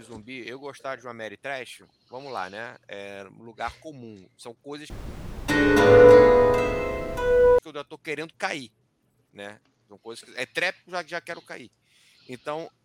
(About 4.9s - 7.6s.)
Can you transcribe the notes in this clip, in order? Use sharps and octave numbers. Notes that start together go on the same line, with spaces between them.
G#2 D3 D#4 F#4 D#5
A2 B3 D4 F4
D#4 G#4
C5 E5
B4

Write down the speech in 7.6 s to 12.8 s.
que eu já tô querendo cair, né? São coisas que, é trap, já, já quero cair. Então,